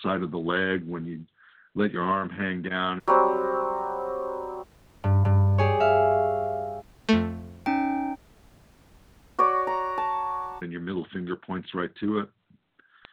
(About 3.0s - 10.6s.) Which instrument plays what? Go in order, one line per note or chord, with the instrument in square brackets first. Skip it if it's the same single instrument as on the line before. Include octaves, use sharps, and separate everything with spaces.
[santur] F#3 G3 C4
[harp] G2
G2
G4 G#4 C#5
E5 F5
[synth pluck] F2 A3
[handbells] C#4 D#4 G5
[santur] F#4 C#5 D5
A#5
A5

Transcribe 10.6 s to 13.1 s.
and your middle finger points right to it.